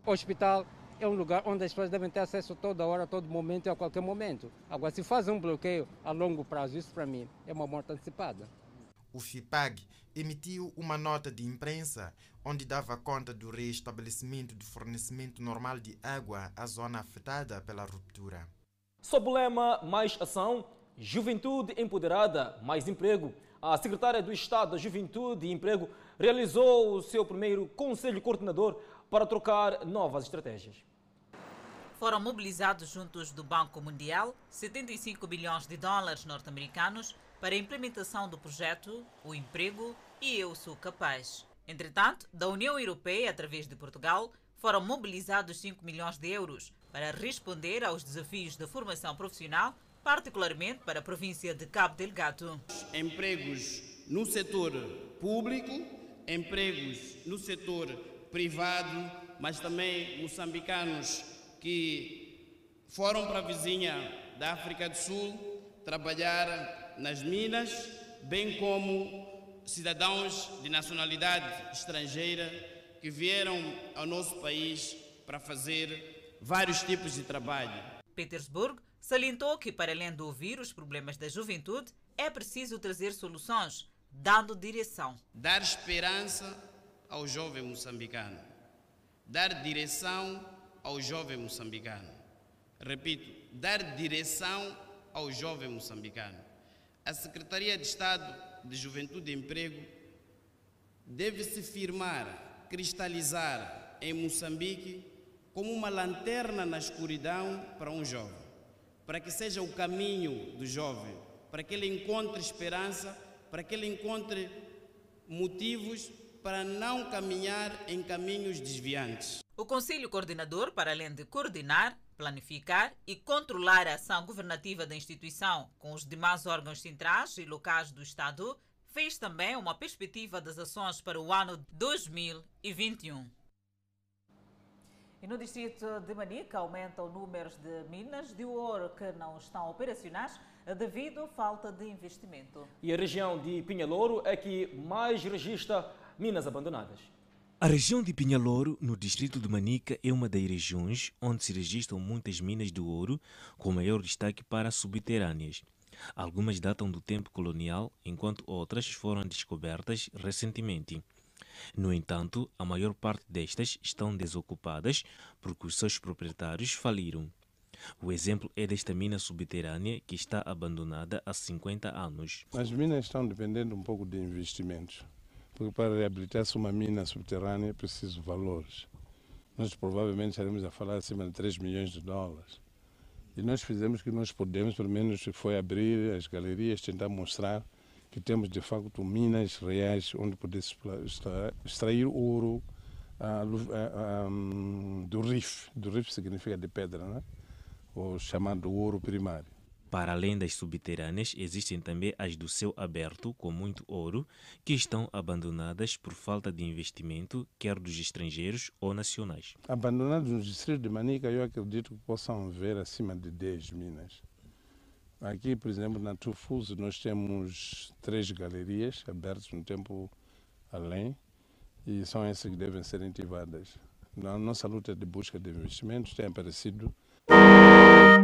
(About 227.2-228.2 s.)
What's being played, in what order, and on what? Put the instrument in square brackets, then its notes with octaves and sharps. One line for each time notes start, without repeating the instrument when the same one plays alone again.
[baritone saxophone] E2 [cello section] G3 [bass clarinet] A#4 [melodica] D#5